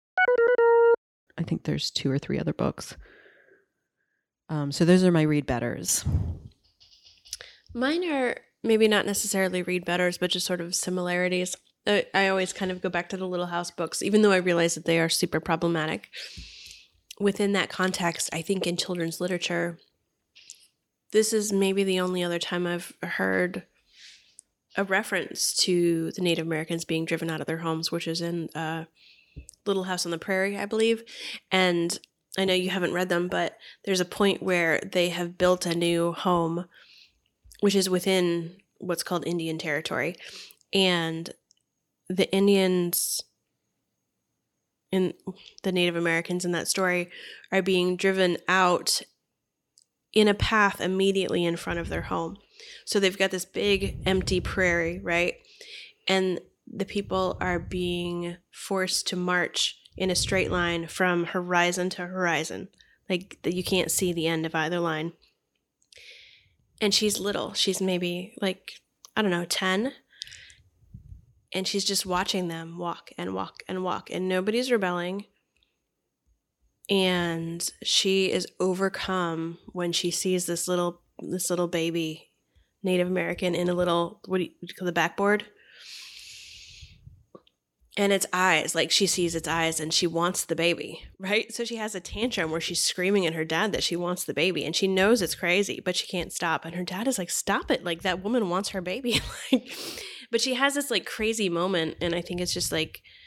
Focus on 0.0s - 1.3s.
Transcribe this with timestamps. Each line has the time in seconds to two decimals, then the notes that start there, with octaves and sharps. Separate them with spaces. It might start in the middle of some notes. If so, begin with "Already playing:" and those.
0.18 F#5
0.28 B4
0.38 A#4
0.48 B4
0.58 A#4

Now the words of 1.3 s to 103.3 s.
I think there's two or three other books. Um, so those are my read betters. Mine are maybe not necessarily read betters, but just sort of similarities. I, I always kind of go back to the Little House books, even though I realize that they are super problematic. Within that context, I think in children's literature, this is maybe the only other time I've heard a reference to the Native Americans being driven out of their homes, which is in uh, Little House on the Prairie, I believe. And I know you haven't read them, but there's a point where they have built a new home, which is within what's called Indian territory. And the Indians and the Native Americans in that story are being driven out in a path immediately in front of their home. So they've got this big empty prairie, right? And the people are being forced to march in a straight line from horizon to horizon. Like you can't see the end of either line. And she's little. She's maybe like I don't know, 10. And she's just watching them walk and walk and walk and nobody's rebelling. And she is overcome when she sees this little this little baby Native American in a little what do you, call the backboard? And its eyes like she sees its eyes and she wants the baby right? So she has a tantrum where she's screaming at her dad that she wants the baby and she knows it's crazy but she can't stop. And her dad is like stop it. Like that woman wants her baby. Like but she has this like crazy moment and i think it's just like